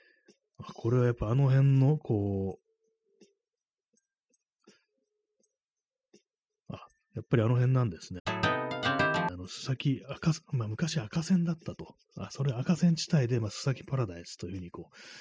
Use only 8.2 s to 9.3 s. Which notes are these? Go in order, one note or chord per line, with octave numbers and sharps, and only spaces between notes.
A2 F#3 E4 G#4 A4
C3 B3 D#4 A4 D#5 G5
F5
C#3 C4 G4 F5 F#5
D#3 E4 G4 C5
F3 A3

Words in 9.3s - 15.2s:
あの、須崎赤、まあ昔赤線だったと。あ、それ赤線地帯で、まあ、須崎パラダイスというふうにこ